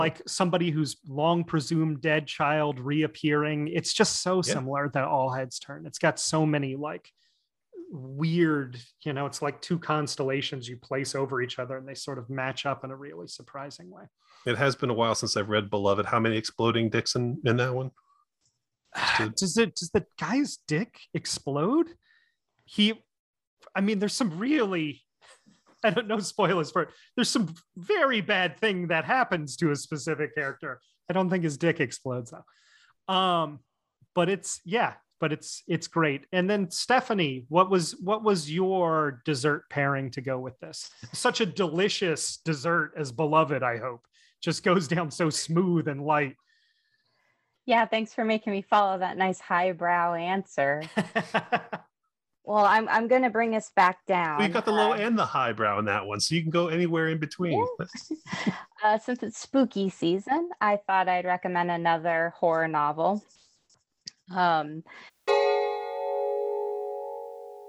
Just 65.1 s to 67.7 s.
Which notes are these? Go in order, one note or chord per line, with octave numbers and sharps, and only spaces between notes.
G#4 A#4 C#5 F#5 G#5 A5